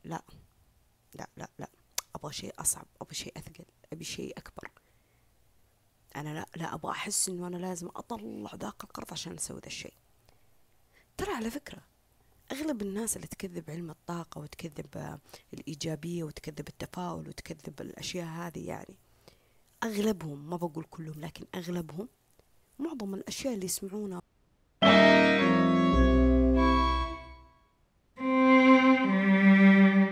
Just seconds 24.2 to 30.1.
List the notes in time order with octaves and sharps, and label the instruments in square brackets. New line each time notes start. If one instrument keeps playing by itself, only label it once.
[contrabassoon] D#1 [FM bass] G3 [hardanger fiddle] A#3 D#4 [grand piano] E5 G7
[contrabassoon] F2 [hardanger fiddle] C#5
[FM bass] B1 [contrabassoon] C3
[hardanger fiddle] E4 C#6
[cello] C4
G3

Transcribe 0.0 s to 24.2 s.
لا لا لا لا. أبغى شيء أصعب أبغى شيء أثقل أبي شيء أكبر. أنا لا لا أبغى أحس إنه أنا لازم أطلع ذاك القرض عشان أسوي ذا الشيء. ترى على فكرة أغلب الناس اللي تكذب علم الطاقة وتكذب الإيجابية وتكذب التفاؤل وتكذب الأشياء هذه يعني أغلبهم ما بقول كلهم لكن أغلبهم معظم الأشياء اللي يسمعونها